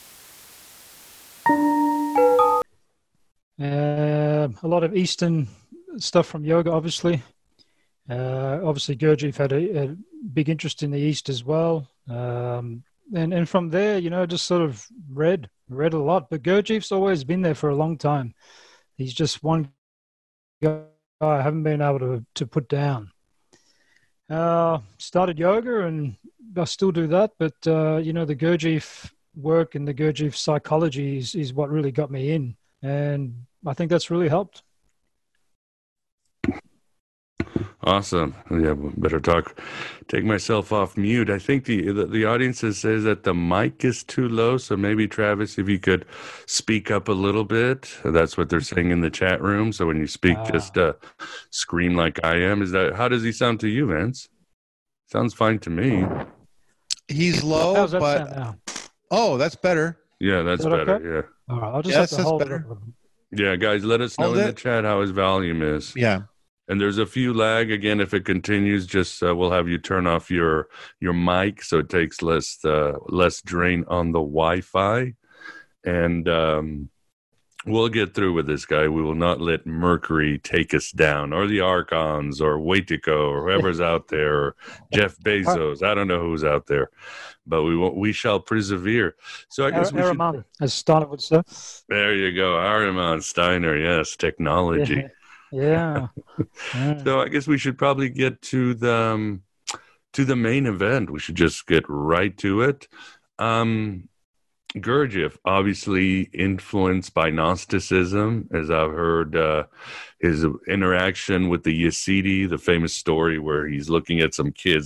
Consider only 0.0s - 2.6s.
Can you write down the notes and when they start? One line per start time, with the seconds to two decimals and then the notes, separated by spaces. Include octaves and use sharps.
1.46 D4 A#5
2.15 B4 G#5
2.39 G#5 A5 D#6